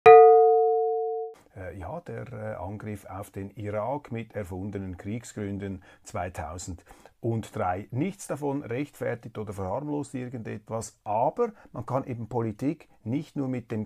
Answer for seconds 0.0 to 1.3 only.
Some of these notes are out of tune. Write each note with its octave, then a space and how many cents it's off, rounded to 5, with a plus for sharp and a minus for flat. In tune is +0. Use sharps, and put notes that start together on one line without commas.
A4 +30 F#5 -40